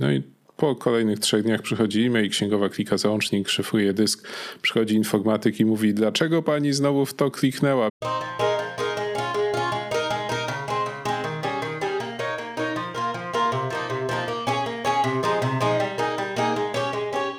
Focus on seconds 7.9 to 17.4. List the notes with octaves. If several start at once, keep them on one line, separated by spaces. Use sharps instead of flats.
C4 D#4
F3
G#3 D#4 A#4
F3
G#3 D#4 A#4
G#3
C#4 F4
G#3
C#4 F4
G#3
D#4 A#4
G#3
D#4 A#4
C#3
G#3 C4
C#3
G#3 C4
D#3
G3 C#4 G#4
D#3
G3 C#4 G#4
A#3
D#4 A#4 C#5
A#3
D#4 A#4 C#5
F3
A#3 F4 A#4
F3
A#3 F4 A#4
C3
F3 A#3 D#4
C3
F3 A#3 D#4
A#3
C#4 G#4 C#5
A#3
C#4 G#4 C#5
C3
F3 G#3 D#4
C3
F3 G#3 D#4
G3
A#3 D#4 G#4
G3
A#3 D#4 G#4
G#3
C#4 G4 C#5
G#3
C#4 G4 C#5